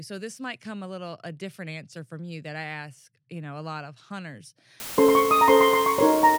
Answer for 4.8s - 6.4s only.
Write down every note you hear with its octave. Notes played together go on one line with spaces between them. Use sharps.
C#4 A4 C5 C6
C6
C#6
D#6
A#5
C#4 A4 C5 C6
C6
C6
C#6
D#4 A#4 C#5 C6
A#5